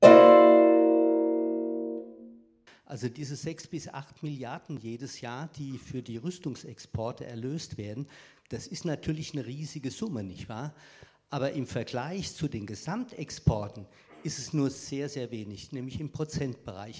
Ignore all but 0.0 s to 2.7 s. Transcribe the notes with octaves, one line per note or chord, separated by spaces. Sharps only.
A#3 E4 F#4 C5 D5 D#5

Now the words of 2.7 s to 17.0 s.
Also diese sechs bis acht Milliarden jedes Jahr, die für die Rüstungsexporte erlöst werden, das ist natürlich eine riesige Summe, nicht wahr? Aber im Vergleich zu den Gesamtexporten ist es nur sehr, sehr wenig, nämlich im Prozentbereich.